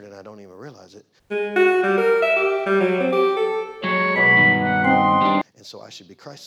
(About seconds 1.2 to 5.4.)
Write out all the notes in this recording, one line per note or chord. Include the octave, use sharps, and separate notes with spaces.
G#3
F#4
G3
A#4
E5
G4
G3
F#3
C4
G4
A4
F#3 G#3 C#5
B2 B5 D6
G2 D#3
F#5
C4 D#4 C6
G3 D4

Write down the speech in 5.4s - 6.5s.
And so I should be Christ